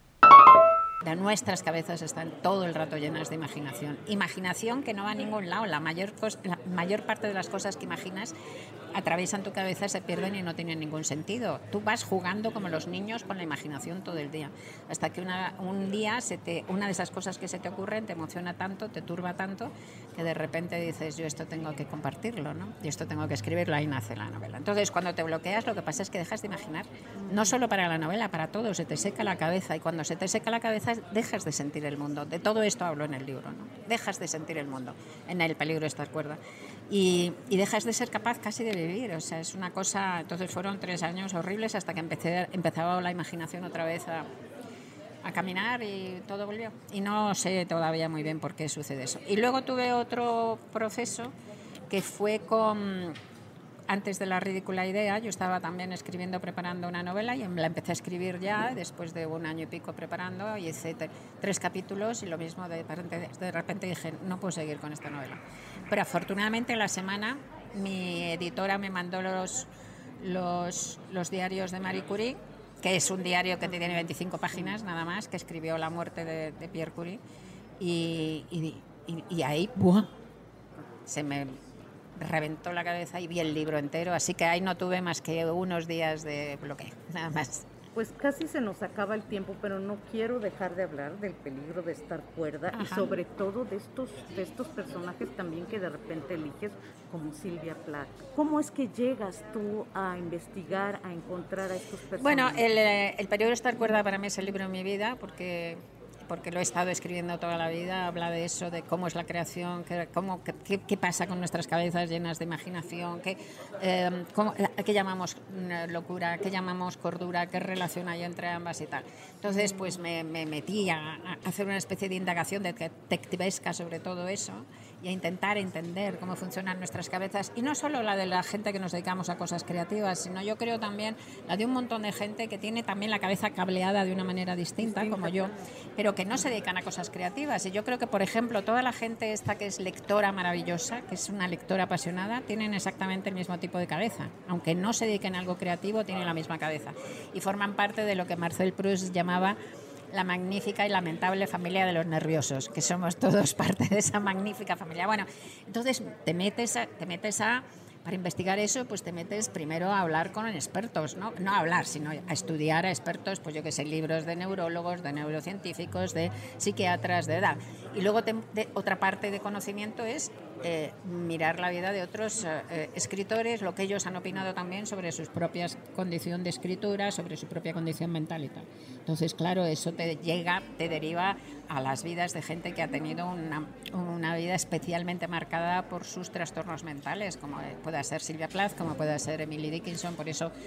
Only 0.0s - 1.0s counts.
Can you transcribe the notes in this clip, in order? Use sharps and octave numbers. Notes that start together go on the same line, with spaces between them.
E6
C#6
D#6
C6
E5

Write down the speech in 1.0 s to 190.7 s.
nuestras cabezas están todo el rato llenas de imaginación. Imaginación que no va a ningún lado. La mayor, la mayor parte de las cosas que imaginas atraviesan tu cabeza, se pierden y no tienen ningún sentido. Tú vas jugando como los niños con la imaginación todo el día. Hasta que un día se una de esas cosas que se te ocurren te emociona tanto, te turba tanto, que de repente dices, yo esto tengo que compartirlo, ¿no? Y esto tengo que escribirlo, ahí nace la novela. Entonces, cuando te bloqueas, lo que pasa es que dejas de imaginar. No solo para la novela, para todo. Se te seca la cabeza. Y cuando se te seca la cabeza, dejas de sentir el mundo. De todo esto hablo en el libro, ¿no? Dejas de sentir el mundo, en el peligro de estar cuerda. Y, y dejas de ser capaz casi de vivir. O sea, es una cosa. Entonces fueron tres años horribles hasta que empecé, empezaba la imaginación otra vez a, a caminar y todo volvió. Y no sé todavía muy bien por qué sucede eso. Y luego tuve otro proceso que fue con. Antes de la ridícula idea, yo estaba también escribiendo, preparando una novela y la empecé a escribir ya después de un año y pico preparando y hice tres capítulos y lo mismo de, de repente dije, no puedo seguir con esta novela. Pero afortunadamente la semana mi editora me mandó los, los, diarios de Marie Curie, que es un diario que tiene 25 páginas nada más, que escribió la muerte de, Pierre Curie. Y, y ahí, ¡buah! Se me reventó la cabeza y vi el libro entero, así que ahí no tuve más que unos días de bloqueo, nada más. Pues casi se nos acaba el tiempo, pero no quiero dejar de hablar del peligro de estar cuerda Ajá. y sobre todo de estos, de estos personajes también que de repente eliges, como Silvia Plath. ¿Cómo es que llegas tú a investigar, a encontrar a estos personajes? Bueno, el, el peligro de estar cuerda para mí es el libro de mi vida, porque porque lo he estado escribiendo toda la vida, habla de eso, de cómo es la creación, qué, cómo, qué, qué pasa con nuestras cabezas llenas de imaginación, qué, eh, cómo, qué llamamos locura, qué llamamos cordura, qué relación hay entre ambas y tal. Entonces, pues me, me metí a, a, hacer una especie de indagación detectivesca sobre todo eso y a intentar entender cómo funcionan nuestras cabezas, y no solo la de la gente que nos dedicamos a cosas creativas, sino yo creo también la de un montón de gente que tiene también la cabeza cableada de una manera distinta, distinta. como yo, pero que no se dedican a cosas creativas. Y yo creo que, por ejemplo, toda la gente esta que es lectora maravillosa, que es una lectora apasionada, tienen exactamente el mismo tipo de cabeza. Aunque no se dediquen a algo creativo, tienen la misma cabeza. Y forman parte de lo que Marcel Proust llamaba la magnífica y lamentable familia de los nerviosos, que somos todos parte de esa magnífica familia. Bueno, entonces te metes a, te metes a Para investigar eso, pues te metes primero a hablar con expertos, ¿no? No a hablar, sino a estudiar a expertos, pues yo que sé, libros de neurólogos, de neurocientíficos, de psiquiatras, de edad. Y luego otra parte de conocimiento es eh, mirar la vida de otros eh, escritores, lo que ellos han opinado también sobre sus propias condición de escritura, sobre su propia condición mental y tal. Entonces, claro, eso te llega, te deriva a las vidas de gente que ha tenido una, una vida especialmente marcada por sus trastornos mentales, como puede ser Silvia Plath, como puede ser Emily Dickinson, por eso